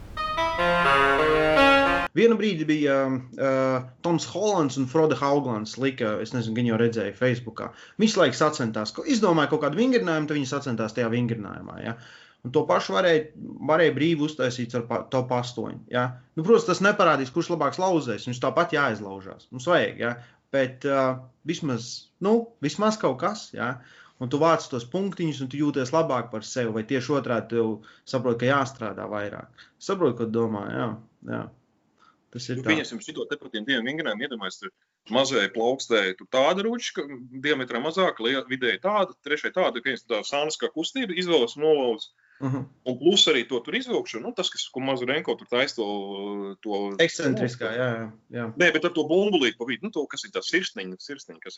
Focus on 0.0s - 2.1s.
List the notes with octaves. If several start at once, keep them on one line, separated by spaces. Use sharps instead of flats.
D#5
E4
F3
C#3
D#3
C#4
F3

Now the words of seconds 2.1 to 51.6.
Vienu brīdi bija uh, Toms Hollands un Frode Hauglands. Lika, es nezinu, viņi jau redzēja Facebookā. Viņš laikam sacentās, izdomāja kaut kādu vingrinājumu, tad viņi sacentās tajā vingrinājumā. Ja? Un to pašu varēja, varēja brīvi uztaisīt ar top 8. Ja? Nu, protams, tas neparādīs, kurš labāks lauzēs. Viņš tāpat jāizlaužās. Mums vajag, ja? bet uh, vismaz, nu, vismaz kaut kas. Ja? un tu vāc tos punktiņus, un tu jūties labāk par sevi, vai tieši otrādi tu saproti, ka jāstrādā vairāk. Saprotu, ko domā. Jā, jā. Tas ir. Nu, pieņemsim šo te par tiem diviem vingrinājumiem, iedomājieties, mazai plaukstē, tur tāda ručka, diametrā mazāka, vidēji tāda, trešai tāda, ka tā sāniskā kustība izvēlas un nolauz. Uh mhm. -huh. Un plus arī to tur izvilkšanu, nu, tas, kas, ko Mazurenko tur taisa to, to... Ekscentriskā, jā, jā. Nē, bet ar to bumbulīti pa vidu, nu, to, kas ir tas sirsniņa, sirsniņa, kas